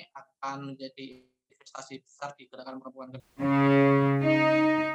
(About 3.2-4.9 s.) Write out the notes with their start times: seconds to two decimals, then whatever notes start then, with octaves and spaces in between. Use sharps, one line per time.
3.41 C#3
4.23 D#4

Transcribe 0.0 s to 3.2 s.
akan menjadi investasi besar di gerakan perempuan ke